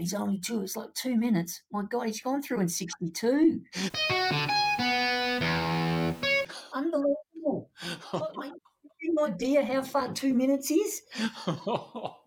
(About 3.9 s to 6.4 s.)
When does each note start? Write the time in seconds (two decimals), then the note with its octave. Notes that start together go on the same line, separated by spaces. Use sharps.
3.95 D#5
4.10 F#4
4.32 D3
4.50 G#5
4.80 B3
5.41 E2
6.23 C#5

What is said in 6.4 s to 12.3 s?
Unbelievable. like, you have no idea how far two minutes is?